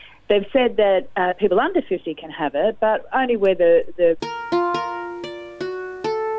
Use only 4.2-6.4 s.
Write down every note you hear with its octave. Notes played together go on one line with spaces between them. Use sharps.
A#4
F4
A#4
D5
F#4
A4